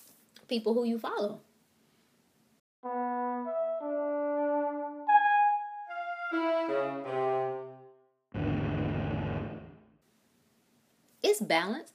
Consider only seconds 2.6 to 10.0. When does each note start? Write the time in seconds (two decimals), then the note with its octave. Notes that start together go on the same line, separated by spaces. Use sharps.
2.84 B3
3.46 E5
3.81 D4
5.08 G#5
5.87 F5
6.31 E4
6.69 C#3
7.05 C3
8.34 G#1 E2 A2 D3